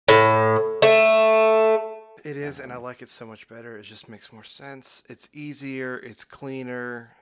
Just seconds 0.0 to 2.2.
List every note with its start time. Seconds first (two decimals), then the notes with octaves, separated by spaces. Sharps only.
0.08 A2
0.82 A3